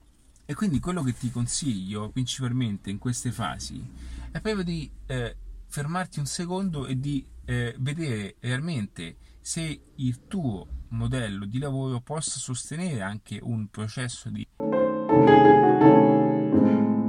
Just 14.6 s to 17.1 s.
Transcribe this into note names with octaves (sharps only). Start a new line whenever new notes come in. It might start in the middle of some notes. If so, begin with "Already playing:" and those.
Already playing: D#3 A3 C#4 A4
C5
C3 D#3 A3 C#4 E4 A4
G#4
G#4
F#4
C3 D#3 A3 C#4 E4 A4
A2 G#3 C4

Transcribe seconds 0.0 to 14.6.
e quindi quello che ti consiglio principalmente in queste fasi è proprio di eh, fermarti un secondo e di eh, vedere realmente se il tuo modello di lavoro possa sostenere anche un processo di